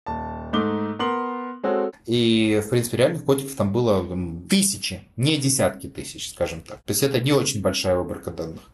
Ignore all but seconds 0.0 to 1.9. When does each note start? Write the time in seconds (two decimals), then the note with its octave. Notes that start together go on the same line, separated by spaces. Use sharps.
0.06 D#1 A5
0.53 G#2 A3 D#4 D6 G7
0.99 B3 A#4 C6 F#7
1.63 G#3 C4 F#4 A4 C#5